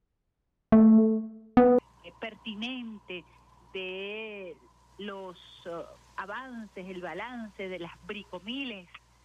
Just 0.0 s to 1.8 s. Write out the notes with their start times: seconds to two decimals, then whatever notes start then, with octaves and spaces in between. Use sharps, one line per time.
0.72 A3
1.57 B3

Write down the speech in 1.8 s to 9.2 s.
eh, pertinente de los uh, avances, el balance de las bricomiles,